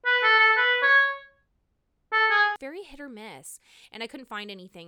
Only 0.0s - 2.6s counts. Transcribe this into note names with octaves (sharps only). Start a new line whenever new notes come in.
B4
A4
A4
B4
C#5
A4
G#4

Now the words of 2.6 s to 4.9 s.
very hit or miss and I couldn't find anything